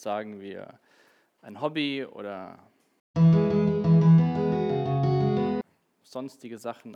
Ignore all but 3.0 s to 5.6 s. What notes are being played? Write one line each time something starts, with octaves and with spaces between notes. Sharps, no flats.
E3
G#3
G#3
G#3
E3
E3
B3
G#3
F#4
C#3
C#3
F#4
G#3
B3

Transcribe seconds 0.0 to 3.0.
Sagen wir ein Hobby oder